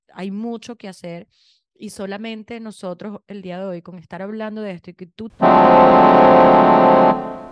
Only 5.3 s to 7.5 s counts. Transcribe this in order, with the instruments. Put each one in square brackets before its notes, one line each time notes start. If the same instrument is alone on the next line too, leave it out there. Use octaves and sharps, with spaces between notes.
[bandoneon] D3 F3 F#3 G#3 A3 C4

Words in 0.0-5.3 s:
hay mucho que hacer y solamente nosotros el día de hoy, con estar hablando de esto y que tú